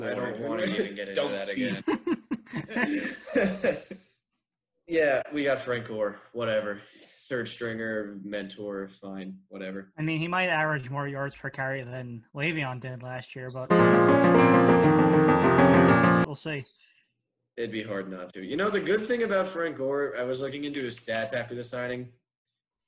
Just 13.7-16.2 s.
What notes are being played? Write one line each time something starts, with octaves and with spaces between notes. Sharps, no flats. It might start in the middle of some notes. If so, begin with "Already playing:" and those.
Already playing: F3 G#3
A#2
F3
A#2 C#4
F3
A#3
A#2 C4
F3
F2 A#3
D#3
F2
D#3
F2
C3 F3
F2 C#4
C3 F3
A#2
F3